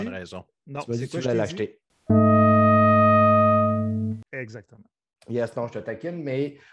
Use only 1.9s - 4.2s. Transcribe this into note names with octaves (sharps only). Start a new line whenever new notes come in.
G#2 A3 D#5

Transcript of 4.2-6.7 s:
Exactement. Yes, non, je te taquine, mais